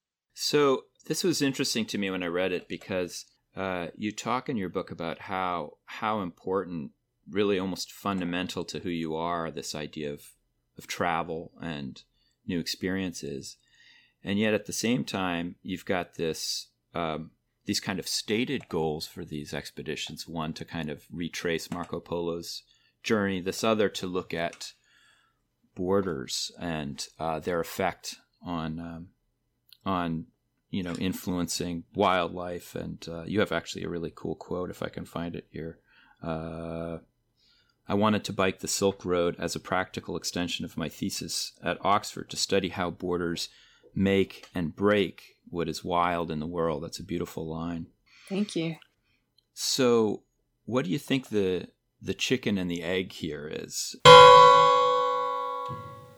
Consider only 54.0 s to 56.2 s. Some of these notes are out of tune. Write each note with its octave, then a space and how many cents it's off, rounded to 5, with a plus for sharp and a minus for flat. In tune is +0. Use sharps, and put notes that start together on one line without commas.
C#4 +0 B4 +20 C6 +0